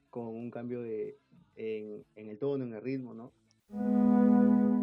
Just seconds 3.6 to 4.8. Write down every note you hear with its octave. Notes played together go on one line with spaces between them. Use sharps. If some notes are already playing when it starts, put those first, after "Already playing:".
G#3 B3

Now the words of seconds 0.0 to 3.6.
Con un cambio de, en, en, el tono, en el ritmo, ¿no?